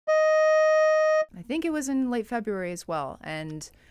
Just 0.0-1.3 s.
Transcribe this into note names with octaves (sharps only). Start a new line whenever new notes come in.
D#5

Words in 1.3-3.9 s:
I think it was in late February as well. And